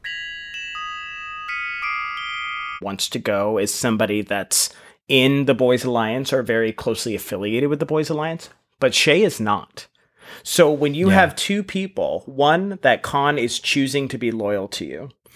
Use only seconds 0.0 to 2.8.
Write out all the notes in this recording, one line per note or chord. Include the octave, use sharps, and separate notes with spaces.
G#6 A#6 B6 F7 F#7
E7 F#7
D#6
F6 B6 C#7 D#7
D6 D#6 C7 D7
G7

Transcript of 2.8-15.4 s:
wants to go is somebody that's in the Boys Alliance or very closely affiliated with the Boys Alliance, but Shay is not. So when you yeah. have two people, one that Khanh is choosing to be loyal to you,